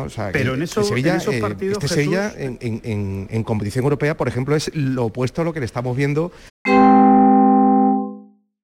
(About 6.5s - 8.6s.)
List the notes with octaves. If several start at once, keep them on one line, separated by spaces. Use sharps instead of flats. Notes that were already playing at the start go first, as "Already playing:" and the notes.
G#3 C4 G4 B4 G5 C6